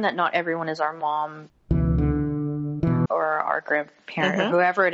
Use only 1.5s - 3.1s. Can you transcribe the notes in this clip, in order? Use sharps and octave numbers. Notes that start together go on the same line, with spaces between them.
C#2 B2 E3
D3
B2 E3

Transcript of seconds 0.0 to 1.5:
that not everyone is our mom